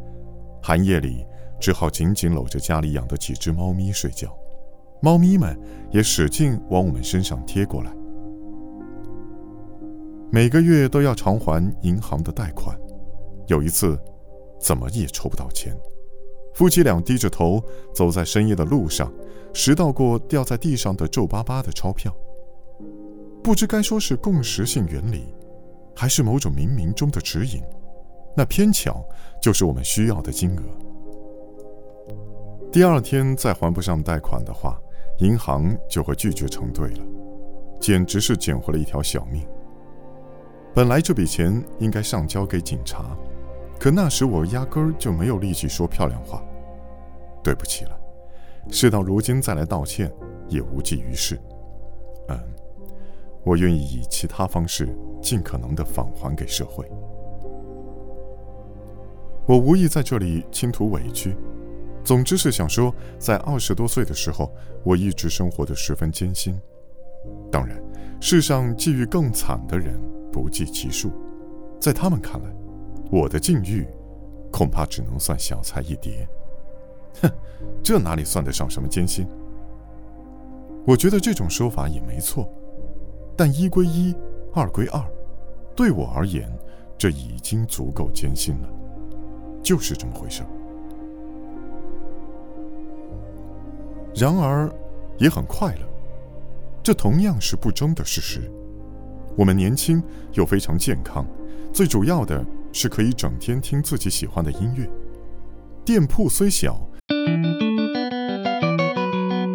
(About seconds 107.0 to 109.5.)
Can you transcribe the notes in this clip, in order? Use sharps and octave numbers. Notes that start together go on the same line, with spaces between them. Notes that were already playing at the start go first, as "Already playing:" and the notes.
D4
E3
D4
A3
D4
B3
B3
G3
B3 F5
E3 D5
B3 C#5
F#3 B4
F#3
B3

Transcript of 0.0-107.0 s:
寒夜里，只好紧紧搂着家里养的几只猫咪睡觉，猫咪们也使劲往我们身上贴过来。每个月都要偿还银行的贷款，有一次，怎么也筹不到钱。夫妻俩低着头走在深夜的路上，拾到过掉在地上的皱巴巴的钞票。不知该说是共识性原理，还是某种冥冥中的指引，那偏巧就是我们需要的金额。第二天再还不上贷款的话，银行就会拒绝承兑了，简直是捡回了一条小命。本来这笔钱应该上交给警察，可那时我压根儿就没有力气说漂亮话。对不起了，事到如今再来道歉也无济于事。嗯，我愿意以其他方式尽可能的返还给社会。我无意在这里倾吐委屈，总之是想说，在二十多岁的时候，我一直生活的十分艰辛。当然，世上际遇更惨的人。不计其数，在他们看来，我的境遇恐怕只能算小菜一碟。哼，这哪里算得上什么艰辛？我觉得这种说法也没错，但一归一，二归二，对我而言，这已经足够艰辛了，就是这么回事。然而，也很快乐，这同样是不争的事实。我们年轻又非常健康，最主要的是可以整天听自己喜欢的音乐。店铺虽小，